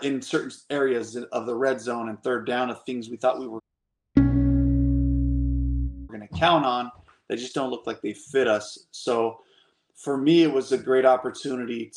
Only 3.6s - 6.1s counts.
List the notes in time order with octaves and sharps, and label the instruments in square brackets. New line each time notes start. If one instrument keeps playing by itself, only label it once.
[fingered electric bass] B1 C#4